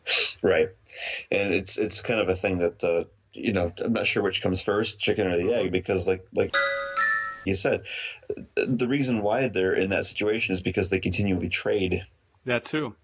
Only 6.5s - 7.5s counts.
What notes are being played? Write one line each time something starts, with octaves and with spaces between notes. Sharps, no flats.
C#5 D#6 F6 F#6 G#6 B6
E6 A6 A#6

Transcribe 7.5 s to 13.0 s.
you said, the reason why they're in that situation is because they continually trade That too.